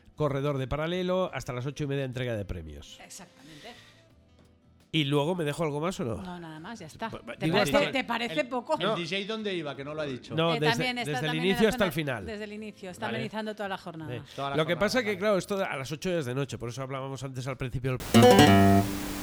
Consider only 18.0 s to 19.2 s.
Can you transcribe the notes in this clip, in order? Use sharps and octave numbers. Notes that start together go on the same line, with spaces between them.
A#2
B3
G3
D3
G2